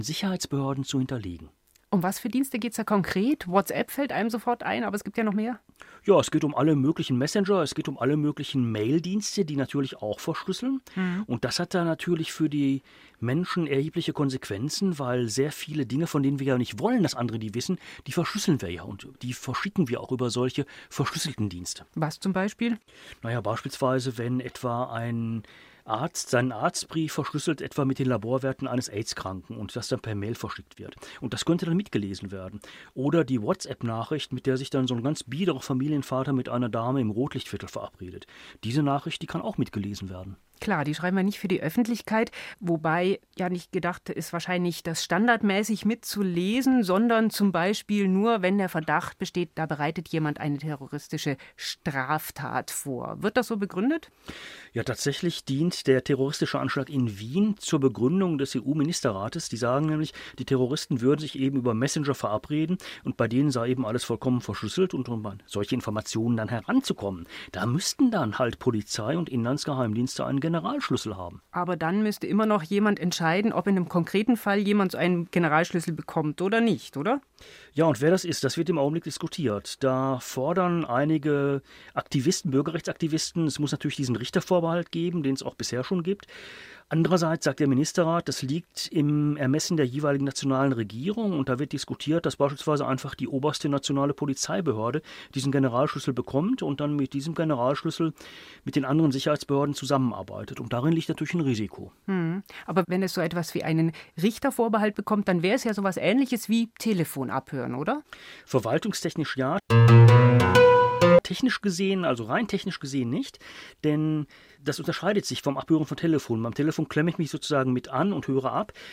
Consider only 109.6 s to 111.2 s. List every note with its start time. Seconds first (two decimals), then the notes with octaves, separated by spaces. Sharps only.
109.70 A#2
109.88 A#2
110.08 B2
110.40 F#2
110.55 B4
111.01 F3